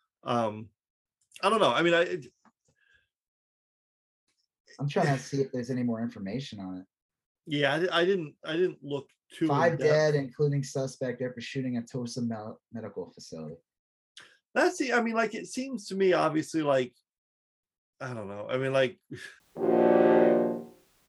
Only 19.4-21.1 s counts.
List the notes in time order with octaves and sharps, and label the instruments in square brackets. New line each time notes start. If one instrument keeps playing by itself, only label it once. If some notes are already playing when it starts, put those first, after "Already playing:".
[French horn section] D#2 A#2 F3 D4 F#4 G4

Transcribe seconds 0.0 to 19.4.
um i don't know i mean i it- I'm trying to see if there's any more information on it. Yeah I, I didn't i didn't look too Five dead, including suspect after shooting at Tulsa Medical Facility. That's the. I mean, like it seems to me, obviously, like I don't know. I mean, like